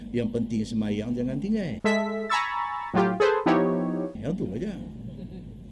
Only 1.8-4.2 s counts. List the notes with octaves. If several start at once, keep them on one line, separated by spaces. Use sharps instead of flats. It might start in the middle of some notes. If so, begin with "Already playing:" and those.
G#3 A4 E5 B6
G#5 A#5 B5 C#6 E6 A6
A2 F#3 F4 G4
G#4 A4 B4 C5
F3 B3 D#4 E4 G4 C#5